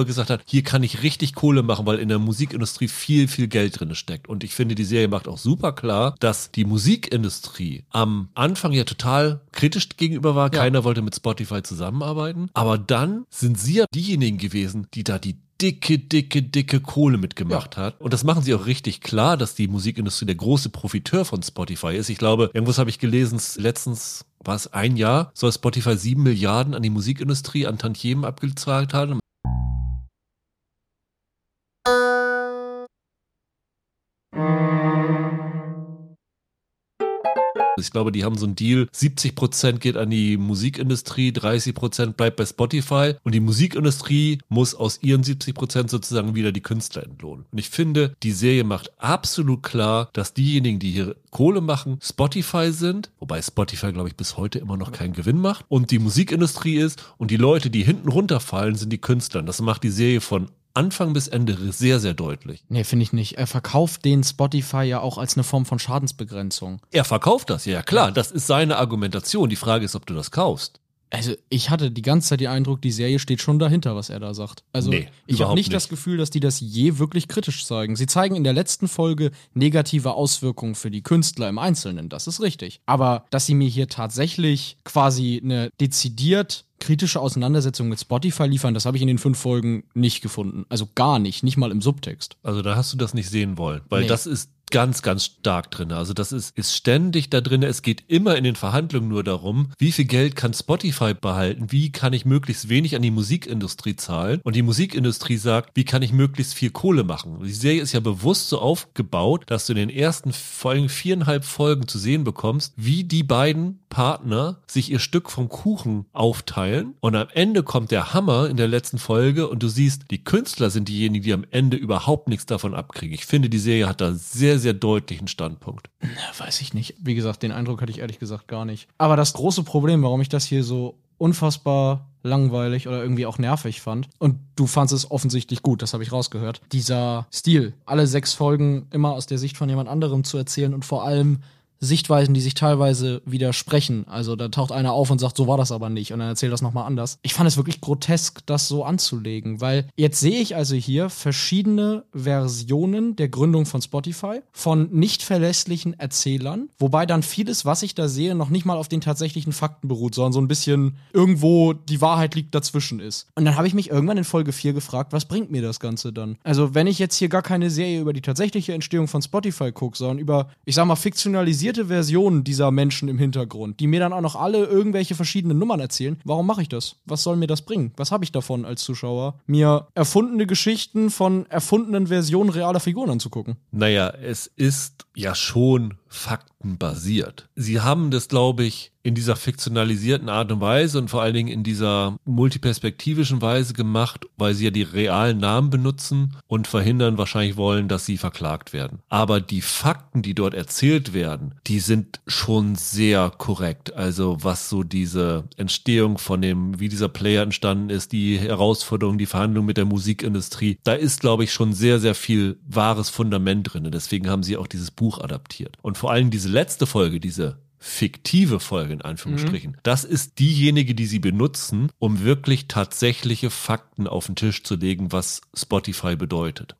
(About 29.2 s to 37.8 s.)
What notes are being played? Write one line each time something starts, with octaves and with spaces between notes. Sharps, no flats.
B1
B3 F#5
D#3 E3
G4 A4
C5 E5 G#5
C5 D5 A5
A#4 B4 C#5 G#5